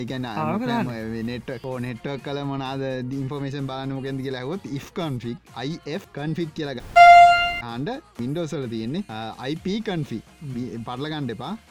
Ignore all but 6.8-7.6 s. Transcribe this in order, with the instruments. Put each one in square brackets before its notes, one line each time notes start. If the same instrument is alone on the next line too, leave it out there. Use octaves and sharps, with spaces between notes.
[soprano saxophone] F5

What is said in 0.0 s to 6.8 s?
කියන්න නෙට කෝ නෙට්වක් කල මොනාද ඉන්ෆර්මේෂන් බලන්නමකෙන්ද කියලා හොත් if කන්ෆික් අයිF කන්ෆික් කියලා